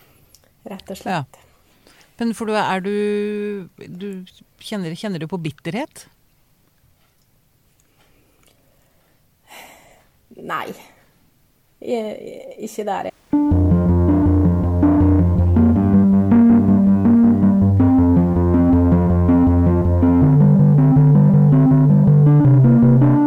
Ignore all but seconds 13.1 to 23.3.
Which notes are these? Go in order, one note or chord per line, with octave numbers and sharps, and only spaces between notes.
D4
F2
F3
F2
D4
F2
F3
F2
D4
F2
F3
F2
A#3
G2
G3
G2
A#3
G2
G3
G2
A#3
G2
G3
G2
C4
F2
F3
F2
C4
F2
F3
F2
C4
F2
F3
F2
C4
D3
G3
D3
C4
D3
G3
D3
C4
D3
G3
D3
D4
C3
A#3
C3
D4